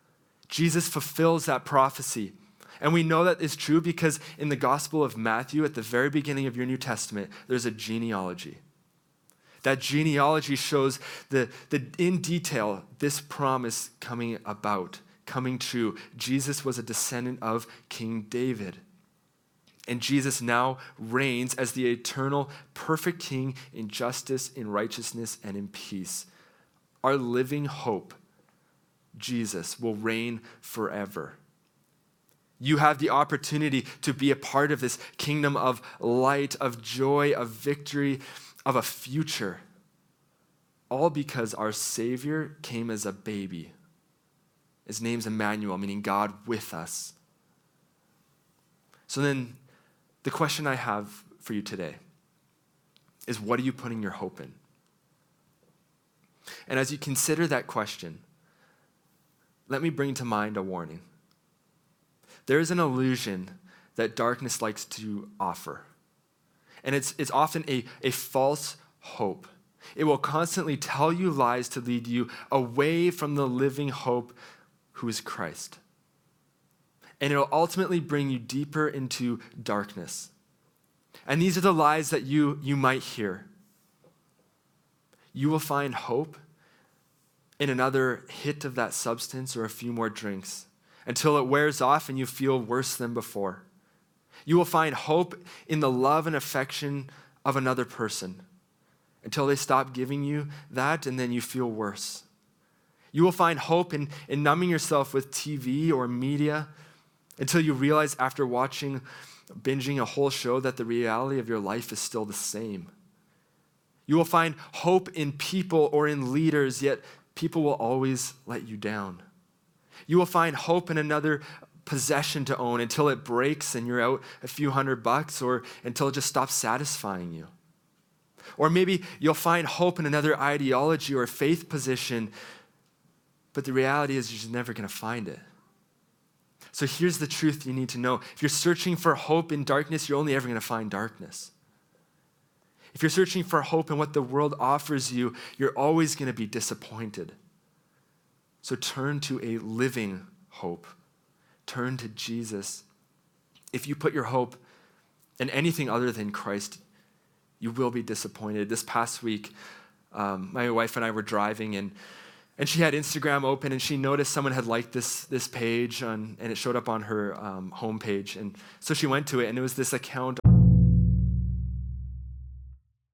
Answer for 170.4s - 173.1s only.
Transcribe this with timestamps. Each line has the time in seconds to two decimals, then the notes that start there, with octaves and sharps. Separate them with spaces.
170.44 C2 G#2 B2 F3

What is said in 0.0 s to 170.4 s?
Jesus fulfills that prophecy. And we know that is true because in the Gospel of Matthew, at the very beginning of your New Testament, there's a genealogy. That genealogy shows the, the, in detail this promise coming about, coming true. Jesus was a descendant of King David. And Jesus now reigns as the eternal, perfect King in justice, in righteousness, and in peace. Our living hope, Jesus, will reign forever. You have the opportunity to be a part of this kingdom of light, of joy, of victory, of a future. All because our Savior came as a baby. His name's Emmanuel, meaning God with us. So then, the question I have for you today is what are you putting your hope in? And as you consider that question, let me bring to mind a warning. There is an illusion that darkness likes to offer, and it's, it's often a, a false hope. It will constantly tell you lies to lead you away from the living hope who is Christ. And it will ultimately bring you deeper into darkness. And these are the lies that you, you might hear. You will find hope in another hit of that substance or a few more drinks until it wears off and you feel worse than before. You will find hope in the love and affection of another person until they stop giving you that and then you feel worse. You will find hope in, in numbing yourself with TV or media until you realize after watching, binging a whole show, that the reality of your life is still the same. You will find hope in people or in leaders, yet people will always let you down. You will find hope in another possession to own until it breaks and you're out a few hundred bucks or until it just stops satisfying you. Or maybe you'll find hope in another ideology or faith position, but the reality is you're just never going to find it. So here's the truth you need to know. If you're searching for hope in darkness, you're only ever going to find darkness. If you're searching for hope in what the world offers you, you're always going to be disappointed. So turn to a living hope. Turn to Jesus. If you put your hope in anything other than Christ, you will be disappointed. This past week, um, my wife and I were driving, and, and she had Instagram open, and she noticed someone had liked this, this page, on, and it showed up on her um, homepage. And so she went to it, and it was this account